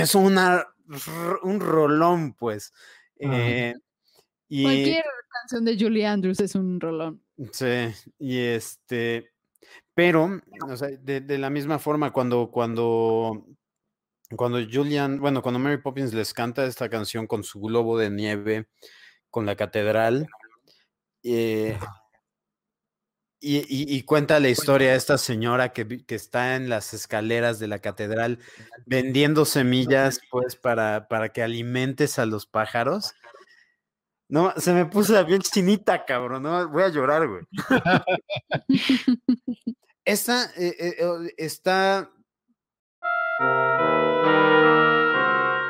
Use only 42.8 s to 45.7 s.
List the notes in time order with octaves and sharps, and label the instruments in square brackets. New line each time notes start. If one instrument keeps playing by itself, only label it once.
[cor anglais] E5 [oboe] F5
[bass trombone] C3 [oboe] A#4 [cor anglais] E5
[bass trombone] D#2 [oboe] B4
[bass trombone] D#3 [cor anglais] G3 [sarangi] A#4
[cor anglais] A#3 [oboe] E6
[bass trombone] C#2 [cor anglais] F#4 [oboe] C5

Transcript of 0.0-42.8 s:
es una, un rolón, pues. Eh, y, Cualquier canción de Julie Andrews es un rolón. Sí, y este, pero, o sea, de, la misma forma, cuando, cuando, cuando Julian, bueno, cuando Mary Poppins les canta esta canción con su globo de nieve, con la catedral. Eh, y, cuenta la historia de esta señora que, está en las escaleras de la catedral vendiendo semillas, pues, para, para que alimentes a los pájaros. No, se me puso la piel chinita, cabrón. No, voy a llorar, güey. Esta eh, eh, está,